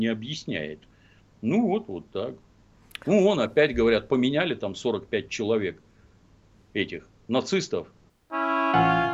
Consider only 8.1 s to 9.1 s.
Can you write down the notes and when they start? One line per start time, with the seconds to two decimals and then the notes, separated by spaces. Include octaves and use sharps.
8.33 C#4 E4
8.74 A1 F4 F#5 G#5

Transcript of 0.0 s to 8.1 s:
не объясняет. Ну вот, вот так. Ну, он опять, говорят, поменяли там 45 человек этих нацистов.